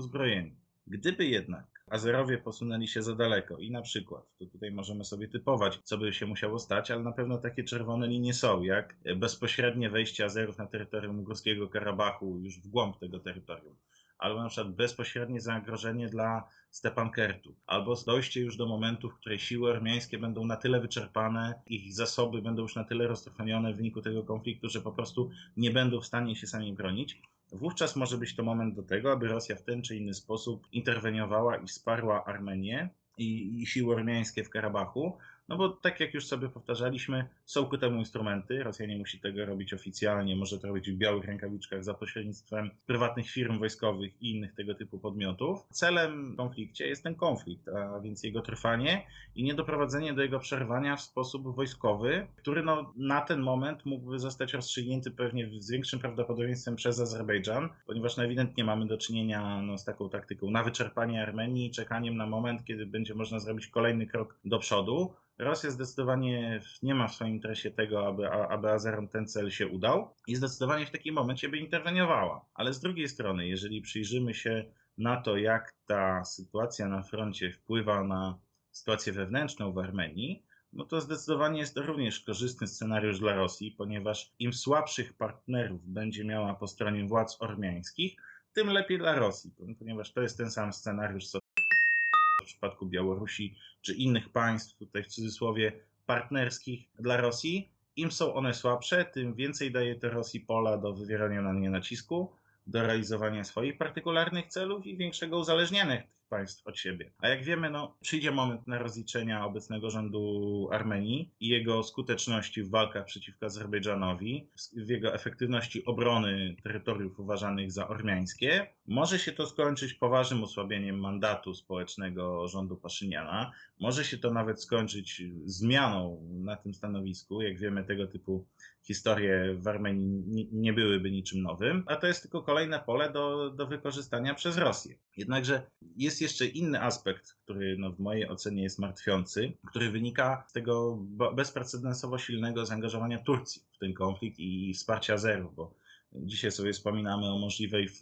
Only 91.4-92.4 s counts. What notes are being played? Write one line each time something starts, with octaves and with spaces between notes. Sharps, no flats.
E7
A#6
D#6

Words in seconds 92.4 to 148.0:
w przypadku Białorusi czy innych państw, tutaj w cudzysłowie partnerskich dla Rosji. Im są one słabsze, tym więcej daje to Rosji pola do wywierania na nie nacisku, do realizowania swoich partykularnych celów i większego uzależniania państw od siebie. A jak wiemy, no, przyjdzie moment na rozliczenia obecnego rządu Armenii i jego skuteczności w walkach przeciwko Azerbejdżanowi, w jego efektywności obrony terytoriów uważanych za ormiańskie. Może się to skończyć poważnym osłabieniem mandatu społecznego rządu Paszyniana. Może się to nawet skończyć zmianą na tym stanowisku. Jak wiemy, tego typu historie w Armenii nie byłyby niczym nowym, a to jest tylko kolejne pole do, do wykorzystania przez Rosję. Jednakże jest jeszcze inny aspekt, który no, w mojej ocenie jest martwiący, który wynika z tego bezprecedensowo silnego zaangażowania Turcji w ten konflikt i wsparcia Azerów, bo Dzisiaj sobie wspominamy o możliwej